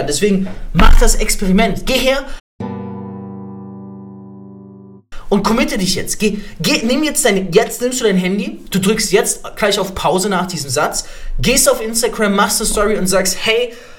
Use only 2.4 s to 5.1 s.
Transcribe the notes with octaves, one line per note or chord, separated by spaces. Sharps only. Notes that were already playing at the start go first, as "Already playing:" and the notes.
G2 B2 G3 A#3 D4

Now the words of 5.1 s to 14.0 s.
und committe dich jetzt. Geh, geh, nimm jetzt dein, jetzt nimmst du dein Handy, du drückst jetzt gleich auf Pause nach diesem Satz, gehst auf Instagram, machst eine Story und sagst, hey,